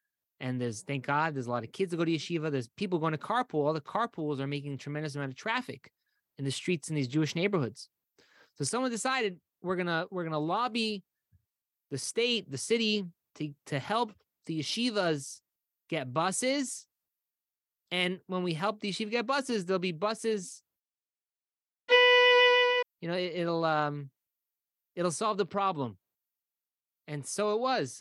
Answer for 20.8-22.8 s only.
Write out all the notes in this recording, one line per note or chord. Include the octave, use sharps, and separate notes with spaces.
B4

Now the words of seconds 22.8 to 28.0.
You know, it, it'll um it'll solve the problem. And so it was.